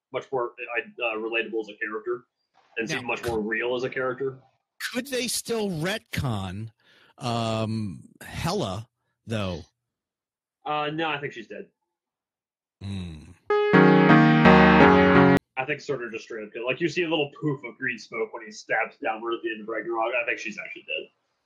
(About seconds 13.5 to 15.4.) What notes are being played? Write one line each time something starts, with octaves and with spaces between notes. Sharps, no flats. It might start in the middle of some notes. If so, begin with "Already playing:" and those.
Already playing: G#4
D#3 F#3 C#4 G#4
D#3 A#3 D#4
D#2 D#3 F#3 D#4
F#2 F#3 C#4 G#4
C#3 F#3